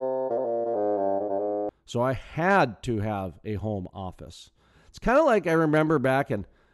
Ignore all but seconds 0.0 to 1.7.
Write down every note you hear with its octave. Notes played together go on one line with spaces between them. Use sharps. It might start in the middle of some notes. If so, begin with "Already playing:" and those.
Already playing: C3
A#2
C3
A#2
A#2
G#2
G2
G#2
G2
G#2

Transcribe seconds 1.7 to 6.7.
So I had to have a home office. It's kind of like I remember back in